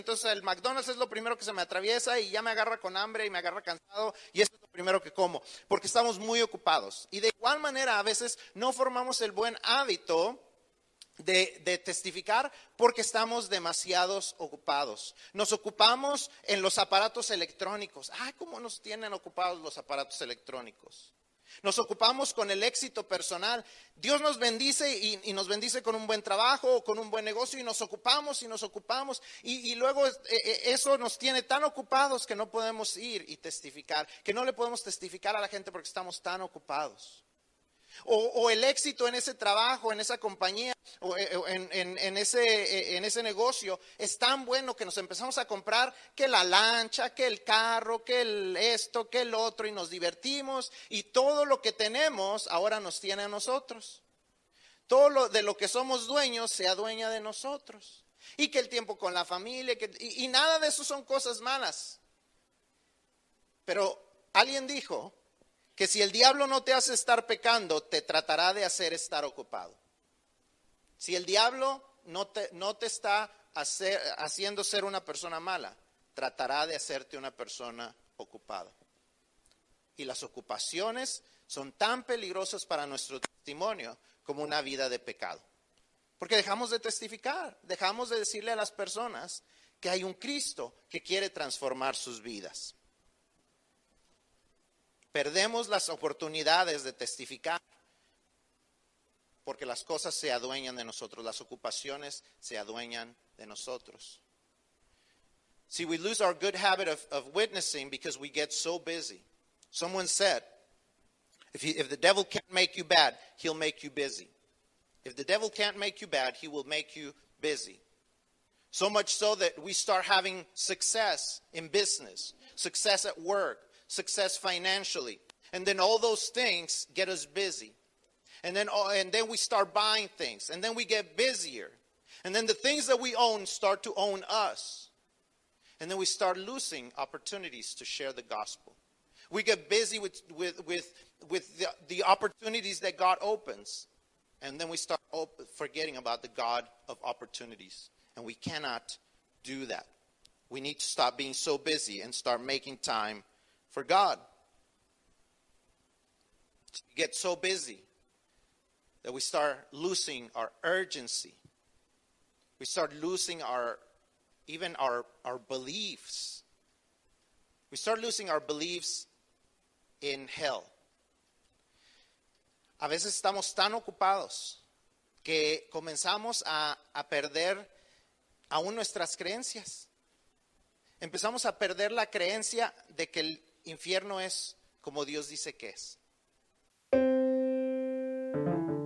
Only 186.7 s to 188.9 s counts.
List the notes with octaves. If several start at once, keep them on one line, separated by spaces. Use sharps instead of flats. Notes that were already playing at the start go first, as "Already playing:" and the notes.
C4
D3
F3
E3
D3